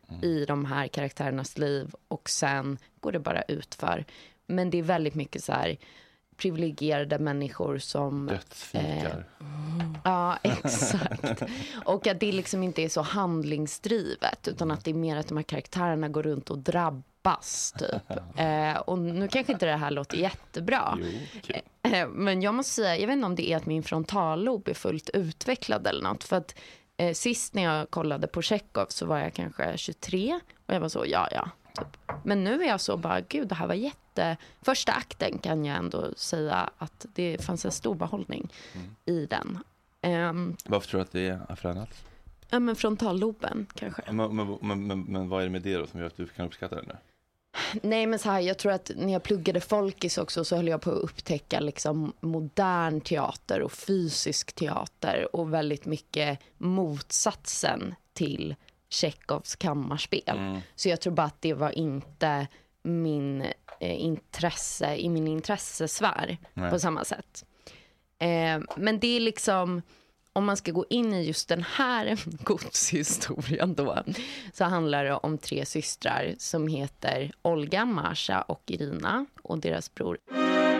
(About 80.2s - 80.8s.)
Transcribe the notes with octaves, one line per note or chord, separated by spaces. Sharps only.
F#3 C4 D#4 D#5